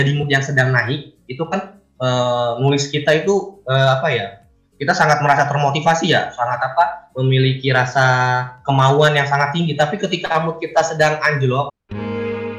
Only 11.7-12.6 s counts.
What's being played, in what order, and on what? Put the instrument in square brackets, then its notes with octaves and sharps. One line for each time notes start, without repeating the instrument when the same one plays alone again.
[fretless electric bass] G#2 [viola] G#3 A#3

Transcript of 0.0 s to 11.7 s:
di mood yang sedang naik, itu kan uh, nulis kita itu uh, apa ya? Kita sangat merasa termotivasi ya, sangat apa? Memiliki rasa kemauan yang sangat tinggi. Tapi ketika mood kita sedang anjlok